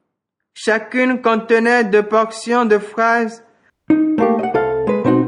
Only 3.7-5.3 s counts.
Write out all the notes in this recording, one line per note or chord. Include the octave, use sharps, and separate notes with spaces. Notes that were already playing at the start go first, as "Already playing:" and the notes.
D#4
A3 A#3 G4
D#5 F#5
C2 A4 F5
G#3 B4
B2 C4 D#4 F#4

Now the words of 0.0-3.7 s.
Chacune contenait deux portions de phrases